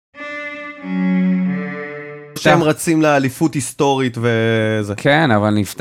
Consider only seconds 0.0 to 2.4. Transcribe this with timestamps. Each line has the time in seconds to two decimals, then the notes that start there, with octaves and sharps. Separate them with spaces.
0.16 D4
0.78 F#3 C#4
1.46 D3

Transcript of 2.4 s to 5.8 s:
שהם רצים לאליפות היסטורית וזה. כן, אבל נפת...